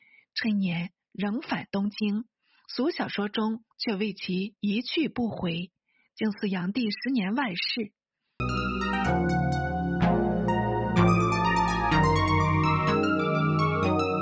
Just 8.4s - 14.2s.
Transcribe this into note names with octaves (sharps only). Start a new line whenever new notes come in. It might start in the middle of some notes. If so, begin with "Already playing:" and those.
Already playing: B1 B2 G3 D#6 E6
F6
E6
A#5
G5
D#2 C#3 F3 F#5
F#5
F#5
B1 A#2 F3 G#3
A#5
A1 A2 F3 D6
D#6
D6
A5
A#5
A5
G#5
G1 F#2 D#3 A#5
C6
C#6
C#6
D6
E6
F#2 D#3 G#3 E6
F6
D6
D6
C#6
F#2 D#3 F#3 D#6
E6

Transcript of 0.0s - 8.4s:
春年。仍返东京，俗小说中却为其一去不回，竟似炀帝十年外事。